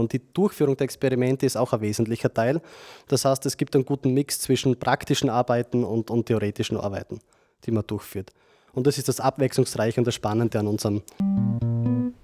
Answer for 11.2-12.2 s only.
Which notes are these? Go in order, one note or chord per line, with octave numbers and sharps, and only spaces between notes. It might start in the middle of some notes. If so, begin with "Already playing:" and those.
Already playing: G3
A#2
A#2
B3